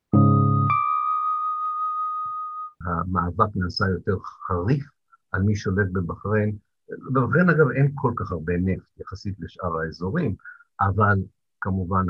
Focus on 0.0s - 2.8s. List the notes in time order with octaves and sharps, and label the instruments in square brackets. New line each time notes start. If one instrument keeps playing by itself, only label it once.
[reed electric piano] G#2 C#3 [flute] D#6
[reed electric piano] D6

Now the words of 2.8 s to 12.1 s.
המאבק נעשה יותר חריף על מי שולט בבחריין. בבחריין, אגב, אין כל כך הרבה נפט יחסית לשאר האזורים, אבל כמובן